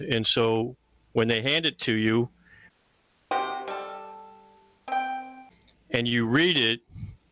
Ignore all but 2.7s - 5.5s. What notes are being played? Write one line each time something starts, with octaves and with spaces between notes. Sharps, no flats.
C3 F#4 G4 C5
G3 A4
C4 G5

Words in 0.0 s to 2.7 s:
And so when they hand it to you